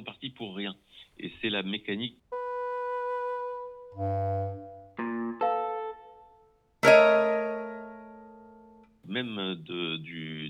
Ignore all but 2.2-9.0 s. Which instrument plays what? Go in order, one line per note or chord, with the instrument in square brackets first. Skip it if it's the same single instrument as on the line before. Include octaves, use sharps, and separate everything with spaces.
[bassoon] B4
[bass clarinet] G2
[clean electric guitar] A#2
[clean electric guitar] A4 [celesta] B4 F5
[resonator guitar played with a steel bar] A3 A#4 C#5 D#5